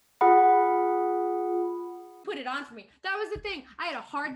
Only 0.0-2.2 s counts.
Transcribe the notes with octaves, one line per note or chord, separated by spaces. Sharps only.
F4 G#4 F#5 B5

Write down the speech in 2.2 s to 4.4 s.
put it on for me. That was the thing. I had a hard